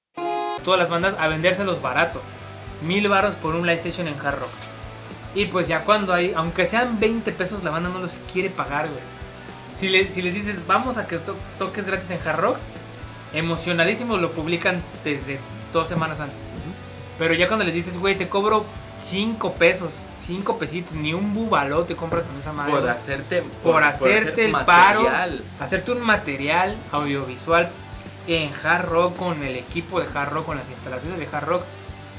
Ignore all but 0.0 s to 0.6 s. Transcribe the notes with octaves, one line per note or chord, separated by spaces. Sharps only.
F4 G#4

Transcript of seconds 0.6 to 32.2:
todas las bandas a vendérselos barato mil baros por un live session en hard rock y pues ya cuando hay aunque sean 20 pesos la banda no los quiere pagar güey si, le- si les dices vamos a que to- toques gratis en hard rock emocionadísimos lo publican desde dos semanas antes. Pero ya cuando les dices, güey, te cobro 5 pesos, 5 pesitos, ni un bubaló te compras con esa madre. Por hacerte, Por hacerte hacer el paro. material. hacerte un material audiovisual en hard rock con el equipo de hard rock, con las instalaciones de hard rock.